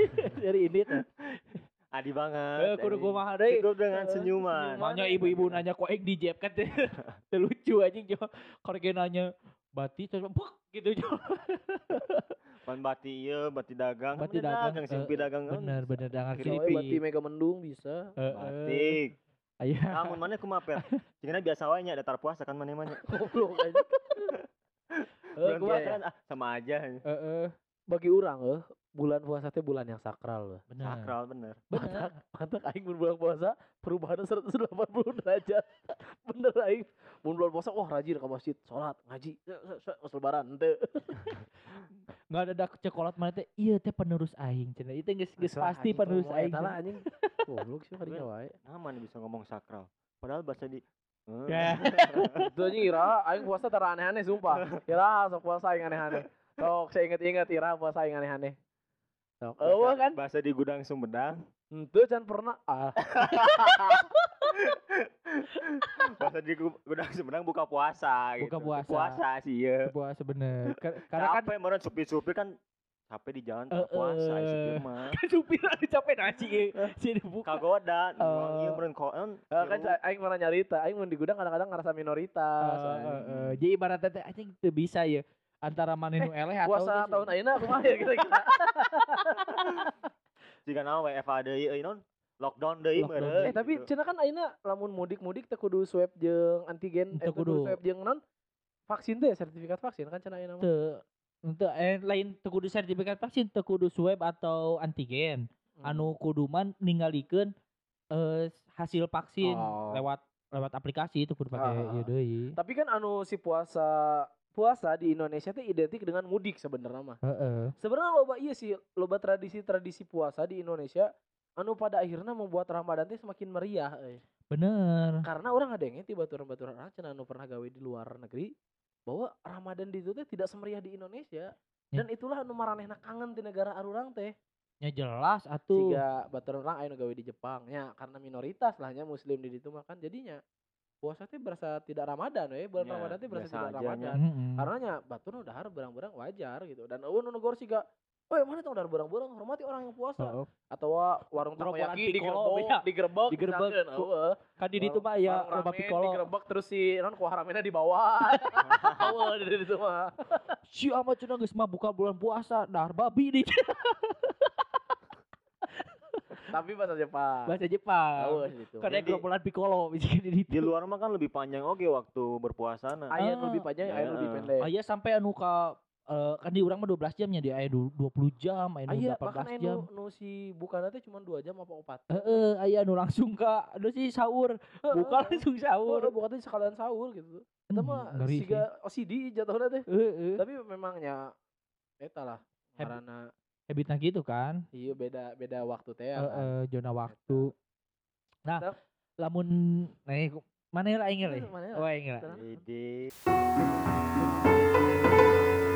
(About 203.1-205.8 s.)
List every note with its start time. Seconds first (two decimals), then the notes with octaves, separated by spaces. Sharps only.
203.26 E2 F#4
203.56 C#3 E3
203.86 E2
204.15 C#3 E3
204.44 F#2 A4
204.74 D3 B4
205.04 F#2 B4
205.11 A4
205.18 B4